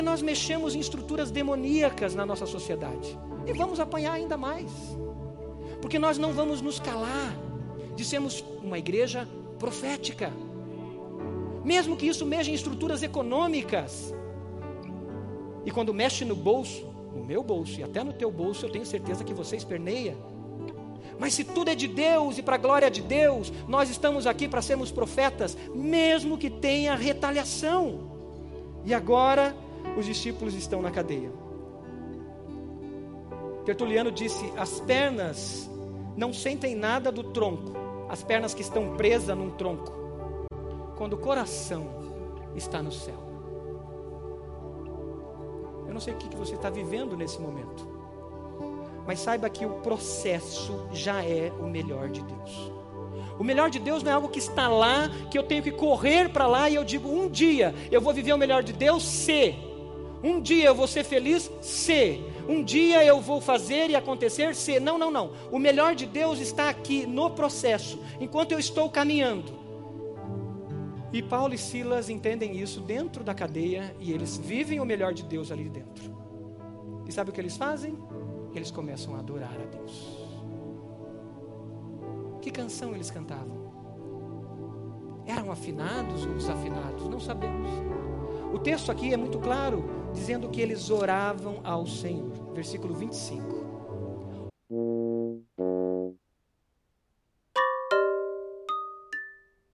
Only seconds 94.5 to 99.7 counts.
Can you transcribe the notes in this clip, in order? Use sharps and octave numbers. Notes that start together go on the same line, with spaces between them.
A#2
F#2
C5 B5 C#6 D6 A6 A#6
G4 D5 D#5 C6 F6
D#6
A6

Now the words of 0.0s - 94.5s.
nós mexemos em estruturas demoníacas na nossa sociedade. E vamos apanhar ainda mais. Porque nós não vamos nos calar de sermos uma igreja profética. Mesmo que isso mexa em estruturas econômicas. E quando mexe no bolso, no meu bolso e até no teu bolso, eu tenho certeza que você esperneia mas se tudo é de Deus e para a glória de Deus, nós estamos aqui para sermos profetas, mesmo que tenha retaliação. E agora os discípulos estão na cadeia. Tertuliano disse: as pernas não sentem nada do tronco, as pernas que estão presas num tronco, quando o coração está no céu. Não sei o que você está vivendo nesse momento mas saiba que o processo já é o melhor de Deus. O melhor de Deus não é algo que está lá, que eu tenho que correr para lá e eu digo, um dia eu vou viver o melhor de Deus, se. Um dia eu vou ser feliz, se. Um dia eu vou fazer e acontecer, se. Não, não, não. O melhor de Deus está aqui no processo, enquanto eu estou caminhando. E Paulo e Silas entendem isso dentro da cadeia e eles vivem o melhor de Deus ali dentro. E sabe o que eles fazem? Eles começam a adorar a Deus. Que canção eles cantavam? Eram afinados ou desafinados? Não sabemos. O texto aqui é muito claro, dizendo que eles oravam ao Senhor. Versículo 25.